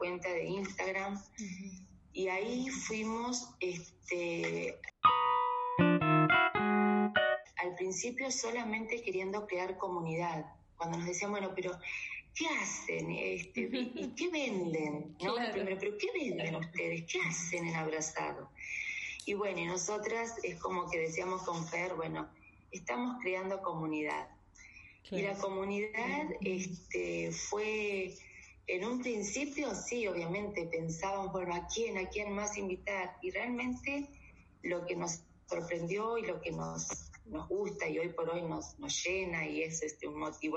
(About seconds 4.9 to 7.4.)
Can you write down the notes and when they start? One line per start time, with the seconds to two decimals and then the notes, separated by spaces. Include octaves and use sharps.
5.05 B4 A#5 B5 C#6 D#6
5.79 F3 D4
6.01 D#3 F4 E5
6.30 E4 F#4 F5
6.55 G#3 F#4 G#4
7.16 F#4 D5 D#5 F#5 F#6